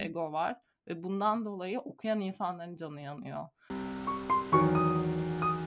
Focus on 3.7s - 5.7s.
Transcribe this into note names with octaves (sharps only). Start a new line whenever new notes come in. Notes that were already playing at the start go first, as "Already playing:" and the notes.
Already playing: C2 C3 C4
C#6
C6
E2 D#3 F#3 C#6
D#6
D#6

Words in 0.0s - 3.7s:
ego var ve bundan dolayı okuyan insanların canı yanıyor.